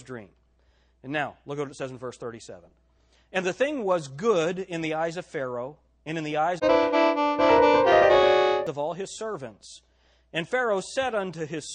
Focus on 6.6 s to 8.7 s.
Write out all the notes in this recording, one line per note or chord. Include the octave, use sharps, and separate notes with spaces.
D#4 C5
D4 E4 B4
D4 E4
D4
D4 E4 C5
A#4
B4
D4
C5
F4 G4
D#5
G4 D5
F#4 G#4 C#5
D5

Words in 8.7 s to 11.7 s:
of all his servants and Pharaoh said unto his